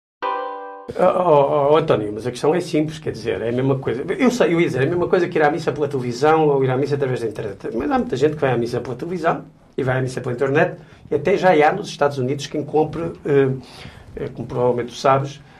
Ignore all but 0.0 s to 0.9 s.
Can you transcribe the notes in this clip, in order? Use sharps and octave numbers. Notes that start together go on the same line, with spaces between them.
D4 G4 B4 C5